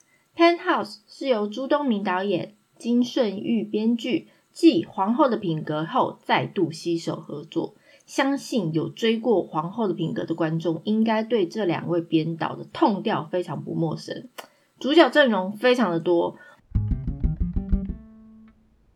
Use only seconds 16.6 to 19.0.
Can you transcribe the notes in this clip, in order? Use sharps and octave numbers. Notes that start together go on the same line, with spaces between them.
G#2
C3
C#3
D#3
F3
G3
G3
A3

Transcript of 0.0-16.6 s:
《Penthouse》是由朱东明导演、金顺玉编剧，继《皇后的品格》后再度携手合作。相信有追过《皇后的品格》的观众，应该对这两位编导的痛调非常不陌生。主角阵容非常的多，